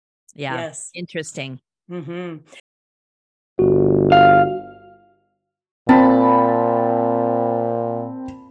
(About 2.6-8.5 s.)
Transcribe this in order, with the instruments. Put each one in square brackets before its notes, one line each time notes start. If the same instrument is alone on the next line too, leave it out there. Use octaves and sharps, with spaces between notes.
[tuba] G1 [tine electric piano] F#4
[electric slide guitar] F5
[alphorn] A#2 [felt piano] C4 [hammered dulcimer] A5 B5